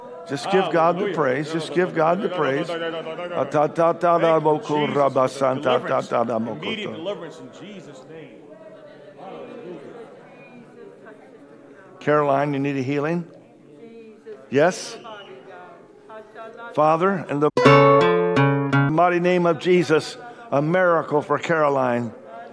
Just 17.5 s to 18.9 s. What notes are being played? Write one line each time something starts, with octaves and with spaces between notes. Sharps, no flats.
B4
C#3 A4 C#5
F3
C#3
C#3